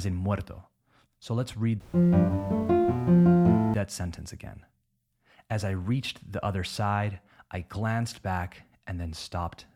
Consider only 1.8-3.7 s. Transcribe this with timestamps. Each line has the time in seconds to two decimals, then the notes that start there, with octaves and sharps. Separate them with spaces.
1.94 F3
2.12 G2
2.31 G2
2.50 A3
2.69 F4
2.88 B2
3.07 F3
3.26 F4
3.45 A2